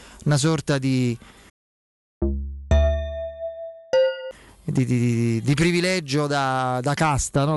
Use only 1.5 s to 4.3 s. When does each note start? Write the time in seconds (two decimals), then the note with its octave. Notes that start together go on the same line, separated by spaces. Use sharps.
2.22 C#2
2.71 D2 E5
3.93 C5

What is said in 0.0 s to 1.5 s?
una sorta di,